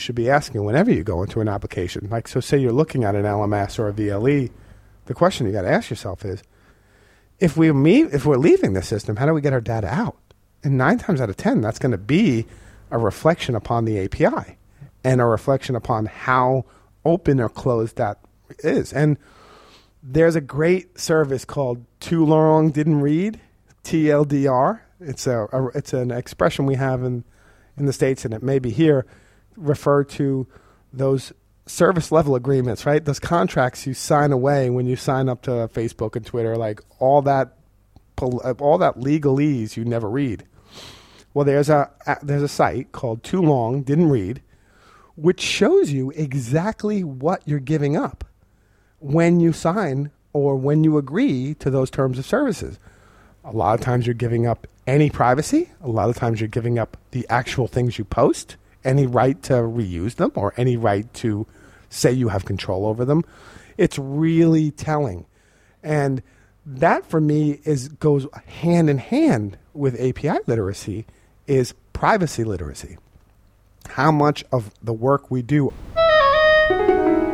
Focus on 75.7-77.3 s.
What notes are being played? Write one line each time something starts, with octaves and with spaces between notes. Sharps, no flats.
E5
D#5
C#5
D#5
F#4
G#4
F#4
D#4
E4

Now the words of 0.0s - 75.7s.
should be asking whenever you go into an application, like so say you're looking at an LMS or a VLE, the question you got to ask yourself is if we if we're leaving the system, how do we get our data out? And 9 times out of 10 that's going to be a reflection upon the API and a reflection upon how open or closed that is. And there's a great service called Too Long Didn't Read, TLDR. It's a, a it's an expression we have in in the states, and it may be here, refer to those service level agreements, right? Those contracts you sign away when you sign up to Facebook and Twitter, like all that, all that legalese you never read. Well, there's a, there's a site called Too Long Didn't Read, which shows you exactly what you're giving up when you sign or when you agree to those terms of services. A lot of times you're giving up any privacy. A lot of times you're giving up the actual things you post, any right to reuse them, or any right to say you have control over them. It's really telling. And that for me is goes hand in hand with API literacy is privacy literacy. How much of the work we do